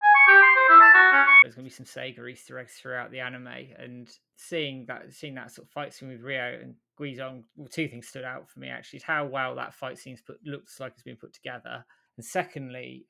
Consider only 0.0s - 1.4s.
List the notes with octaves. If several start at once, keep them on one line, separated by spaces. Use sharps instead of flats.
G#5
C#6
G4
C6
C5
E4
A5
F#4
C#4
C#6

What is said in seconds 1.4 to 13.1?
was going to be some Sega Easter eggs throughout the anime, and seeing that, seeing that sort of fight scene with Ryo and Guizhang, well, two things stood out for me actually: is how well that fight scene's put looks like it's been put together, and secondly,